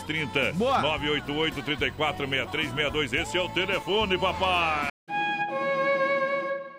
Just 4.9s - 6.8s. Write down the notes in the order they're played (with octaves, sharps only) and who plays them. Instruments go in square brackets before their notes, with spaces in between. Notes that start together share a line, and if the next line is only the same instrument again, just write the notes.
[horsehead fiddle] G#5
C#5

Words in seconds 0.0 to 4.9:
30 Boa. 988 34 63 62. Esse é o telefone, papai.